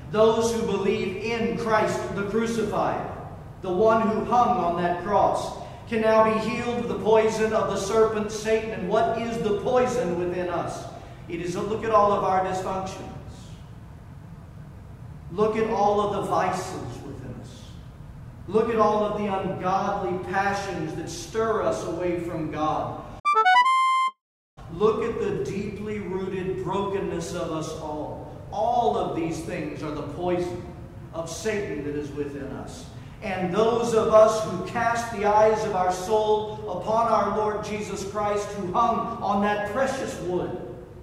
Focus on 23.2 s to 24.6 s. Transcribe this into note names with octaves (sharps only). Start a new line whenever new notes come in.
D6
A4
F#5
B5
C6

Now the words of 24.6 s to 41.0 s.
Look at the deeply rooted brokenness of us all. All of these things are the poison of Satan that is within us. And those of us who cast the eyes of our soul upon our Lord Jesus Christ, who hung on that precious wood,